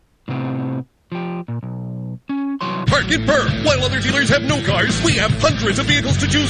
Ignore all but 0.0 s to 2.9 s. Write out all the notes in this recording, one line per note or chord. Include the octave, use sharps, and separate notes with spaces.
A2 C3 B3 C4
F3 G4
A#2
B1
C#4
C2 E3 F#3 C#5 C6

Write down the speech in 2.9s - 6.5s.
Park in Pearl. While other dealers have no cars, we have hundreds of vehicles to choose